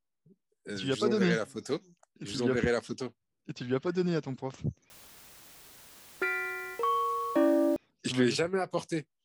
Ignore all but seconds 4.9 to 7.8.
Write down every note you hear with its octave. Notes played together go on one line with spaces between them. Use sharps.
F#4 F6 A6 B6 D7
A#4 C#6
C#4 E4 D5